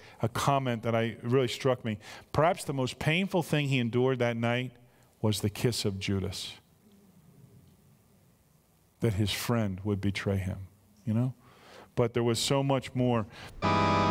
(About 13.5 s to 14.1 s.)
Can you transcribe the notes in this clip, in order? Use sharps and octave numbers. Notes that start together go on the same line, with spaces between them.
G2 E3 G#3 B3 D#4 D5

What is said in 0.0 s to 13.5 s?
a comment that I really struck me. Perhaps the most painful thing he endured that night was the kiss of Judas. That his friend would betray him, you know? But there was so much more.